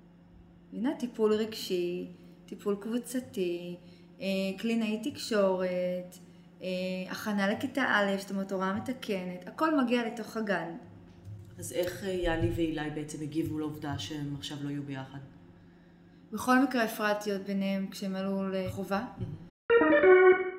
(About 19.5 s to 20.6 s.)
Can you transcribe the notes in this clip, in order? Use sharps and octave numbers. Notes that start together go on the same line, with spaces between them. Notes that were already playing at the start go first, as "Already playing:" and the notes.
A#4
D#4
D5
F#4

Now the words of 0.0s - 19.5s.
הנה טיפול רגשי, טיפול קבוצתי, אה, קלינאי תקשורת, אה, הכנה לכיתה א', זאת אומרת הוראה מתקנת, הכל מגיע לתוך הגן. אז איך יאלי ואילי בעצם הגיבו לעובדה שהם עכשיו לא יהיו ביחד? בכל מקרה הפרעתי עוד ביניהם כשהם עלו לחובה.